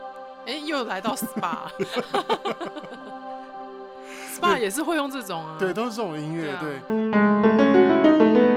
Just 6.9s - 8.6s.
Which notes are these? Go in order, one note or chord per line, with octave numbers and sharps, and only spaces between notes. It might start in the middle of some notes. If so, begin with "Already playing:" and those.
Already playing: A3
G#3
A3
C#4
F#4
E4
D#4
A3
B3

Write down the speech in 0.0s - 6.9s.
哎，又来到 SPA，SPA 也是会用这种啊，对，都是这种音乐，对。